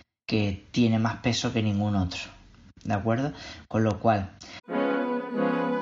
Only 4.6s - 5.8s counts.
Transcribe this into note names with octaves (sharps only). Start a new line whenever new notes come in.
F3 G#3 B3 C#4 B4
F3 G#3 B3 C#4 B4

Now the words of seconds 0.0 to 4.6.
que tiene más peso que ningún otro. ¿De acuerdo? Con lo cual,